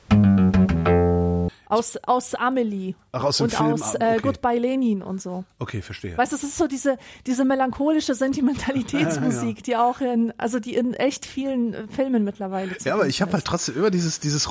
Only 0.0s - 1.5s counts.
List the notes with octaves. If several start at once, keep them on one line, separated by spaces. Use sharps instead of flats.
G#2
G2
F#2
F#2
E2
F2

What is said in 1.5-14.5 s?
Aus, aus Amelie. Ach, aus dem und Film, aus äh, okay. Goodbye Lenin und so. Okay, verstehe. Weißt du, es ist so diese, diese melancholische Sentimentalitätsmusik, die auch in, also die in echt vielen äh, Filmen mittlerweile Ja, aber finden ich habe halt trotzdem immer dieses dieses